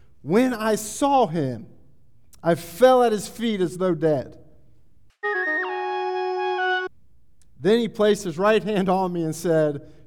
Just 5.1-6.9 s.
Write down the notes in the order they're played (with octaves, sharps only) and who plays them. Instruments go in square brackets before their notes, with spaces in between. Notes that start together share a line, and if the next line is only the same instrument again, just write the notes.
[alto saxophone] G#4 [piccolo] A#6
[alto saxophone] F#4 [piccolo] G#6
[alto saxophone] D#4 [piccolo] A#6
[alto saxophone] F#4
[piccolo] A#5
G#5
G#5
G#5
F#5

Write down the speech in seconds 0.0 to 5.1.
When I saw him, I fell at his feet as though dead.